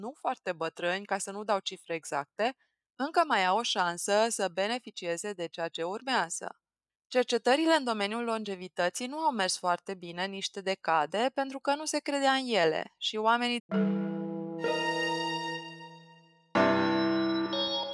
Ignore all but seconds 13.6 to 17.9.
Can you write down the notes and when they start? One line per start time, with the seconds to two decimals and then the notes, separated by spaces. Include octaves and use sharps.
13.71 E3 G3 A4
14.64 A#4 B4 D#5 A#5
16.55 G2 C3 E4
17.53 C#5 G#5 A#5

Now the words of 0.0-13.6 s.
nu foarte bătrâni, ca să nu dau cifre exacte, încă mai au o șansă să beneficieze de ceea ce urmează. Cercetările în domeniul longevității nu au mers foarte bine niște decade pentru că nu se credea în ele și oamenii